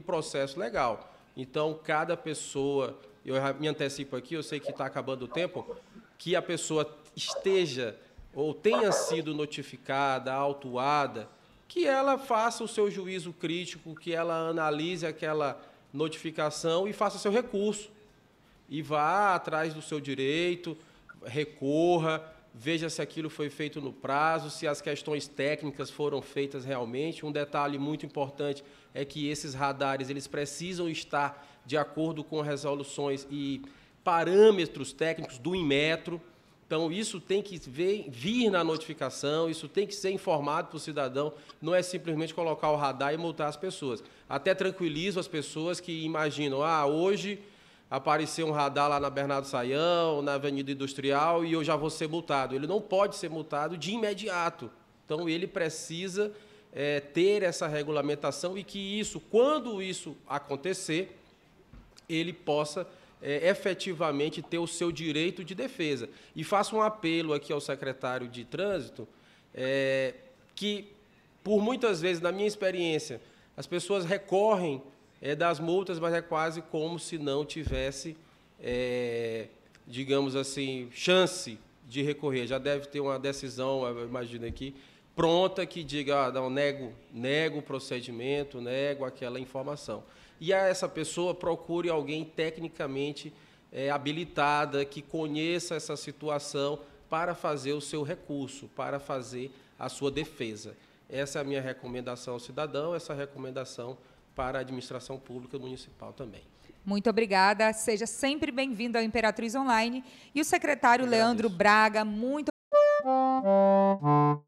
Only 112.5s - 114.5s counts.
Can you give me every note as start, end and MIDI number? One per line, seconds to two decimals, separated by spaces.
112.74 112.99 74
113.05 113.38 60
113.43 113.92 55
114.02 114.31 50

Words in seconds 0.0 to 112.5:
processo legal. Então, cada pessoa, eu me antecipo aqui, eu sei que está acabando o tempo, que a pessoa esteja ou tenha sido notificada, autuada, que ela faça o seu juízo crítico, que ela analise aquela notificação e faça seu recurso. E vá atrás do seu direito, recorra, veja se aquilo foi feito no prazo, se as questões técnicas foram feitas realmente. Um detalhe muito importante é que esses radares eles precisam estar de acordo com resoluções e parâmetros técnicos do Inmetro. Então, isso tem que vir na notificação, isso tem que ser informado para o cidadão, não é simplesmente colocar o radar e multar as pessoas. Até tranquilizo as pessoas que imaginam, ah, hoje apareceu um radar lá na Bernardo Saião, na Avenida Industrial, e eu já vou ser multado. Ele não pode ser multado de imediato. Então, ele precisa é, ter essa regulamentação e que isso, quando isso acontecer, ele possa é, efetivamente ter o seu direito de defesa. E faço um apelo aqui ao secretário de Trânsito, é, que, por muitas vezes, na minha experiência, as pessoas recorrem é, das multas, mas é quase como se não tivesse, é, digamos assim, chance de recorrer. Já deve ter uma decisão, imagino aqui, pronta que diga, ah, não, nego, nego o procedimento, nego aquela informação. E a essa pessoa procure alguém tecnicamente é, habilitada, que conheça essa situação para fazer o seu recurso, para fazer a sua defesa. Essa é a minha recomendação ao cidadão, essa recomendação para a administração pública municipal também. Muito obrigada. Seja sempre bem-vindo ao Imperatriz Online. E o secretário Leandro Braga, muito